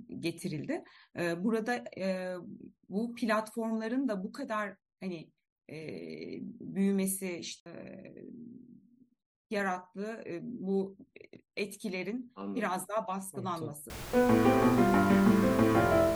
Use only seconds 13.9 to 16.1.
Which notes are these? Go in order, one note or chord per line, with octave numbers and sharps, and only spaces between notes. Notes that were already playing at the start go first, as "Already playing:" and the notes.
B3 B4
A2
C4 G4
B2
G3 F4
G2
G3
A2
C4
A2
F1 F4
E4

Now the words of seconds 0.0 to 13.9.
getirildi. E, burada e, bu platformların da bu kadar hani e, büyümesi işte e, yarattığı e, bu etkilerin Anladım. biraz daha baskılanması.